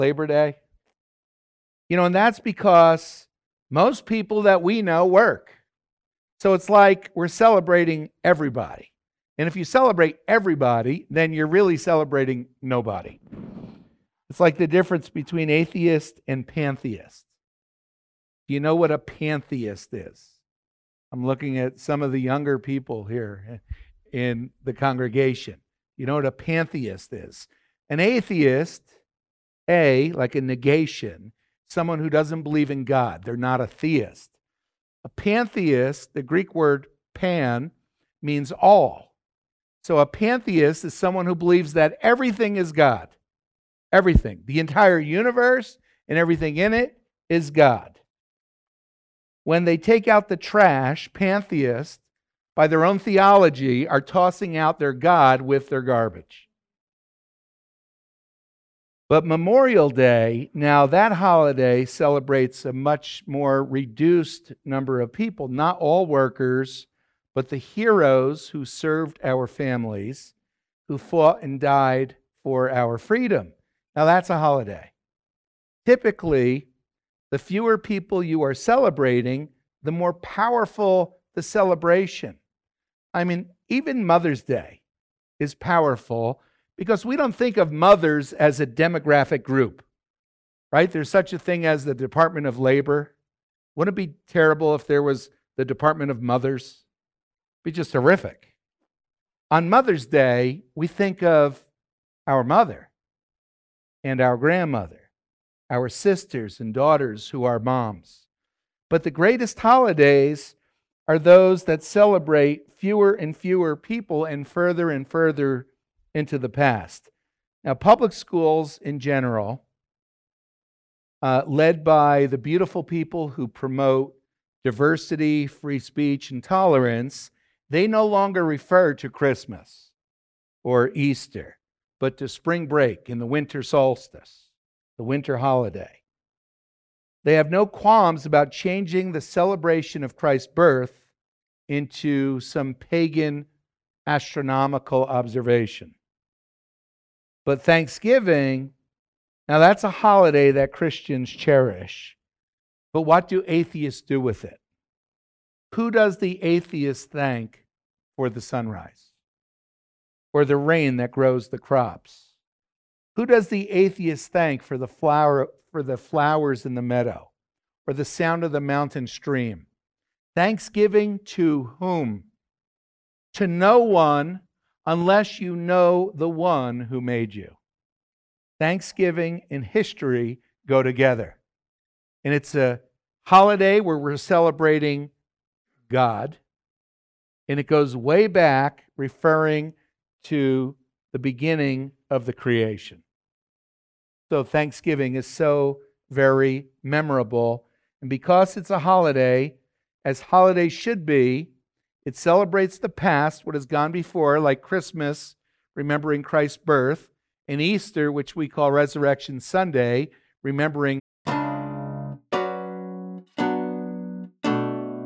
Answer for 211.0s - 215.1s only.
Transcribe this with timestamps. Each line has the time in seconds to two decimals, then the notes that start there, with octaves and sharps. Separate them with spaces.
211.27 C#2 C#3 G#3 D4
212.33 F#3 C#4 F#4 B4 D5
213.38 F#3 B3 D4
214.44 B2 A3 D4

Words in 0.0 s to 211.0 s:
Labor Day. You know, and that's because most people that we know work. So it's like we're celebrating everybody. And if you celebrate everybody, then you're really celebrating nobody. It's like the difference between atheist and pantheist. Do you know what a pantheist is? I'm looking at some of the younger people here in the congregation. You know what a pantheist is? An atheist, A, like a negation, someone who doesn't believe in God. They're not a theist. A pantheist, the Greek word pan, means all. So a pantheist is someone who believes that everything is God. Everything. The entire universe and everything in it is God. When they take out the trash, pantheists, by their own theology, are tossing out their God with their garbage. But Memorial Day, now that holiday celebrates a much more reduced number of people, not all workers, but the heroes who served our families, who fought and died for our freedom. Now that's a holiday. Typically, the fewer people you are celebrating, the more powerful the celebration. I mean, even Mother's Day is powerful because we don't think of mothers as a demographic group, right? There's such a thing as the Department of Labor. Wouldn't it be terrible if there was the Department of Mothers? It'd be just horrific. On Mother's Day, we think of our mother and our grandmother, our sisters and daughters who are moms. But the greatest holidays are those that celebrate fewer and fewer people and further and further into the past. Now, public schools in general, uh, led by the beautiful people who promote diversity, free speech, and tolerance, they no longer refer to Christmas or Easter, but to spring break and the winter solstice, the winter holiday. They have no qualms about changing the celebration of Christ's birth into some pagan astronomical observation. But Thanksgiving, now that's a holiday that Christians cherish. But what do atheists do with it? Who does the atheist thank for the sunrise or the rain that grows the crops? Who does the atheist thank for the flower for the flowers in the meadow or the sound of the mountain stream? Thanksgiving to whom? To no one unless you know the one who made you. Thanksgiving and history go together. And it's a holiday where we're celebrating God. And it goes way back, referring to the beginning of the creation. So Thanksgiving is so very memorable. And because it's a holiday, as holidays should be, It celebrates the past, what has gone before, like Christmas, remembering Christ's birth, and Easter, which we call Resurrection Sunday, remembering